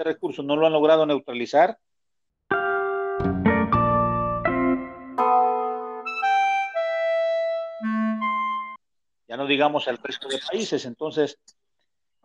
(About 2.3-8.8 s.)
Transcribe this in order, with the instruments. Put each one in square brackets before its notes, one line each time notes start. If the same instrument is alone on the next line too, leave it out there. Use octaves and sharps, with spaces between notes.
[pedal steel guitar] G4 F5
[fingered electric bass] E1 F#2
[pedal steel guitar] A3 A#4 D5
[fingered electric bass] D#1 A#1 A#2 [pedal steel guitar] D5 A5 D6
[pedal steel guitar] C4 F4 E5
[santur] B3 A4 C6 D#6
[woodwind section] E6
G5
E5
A3
C6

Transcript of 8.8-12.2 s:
ya no digamos el resto de países, entonces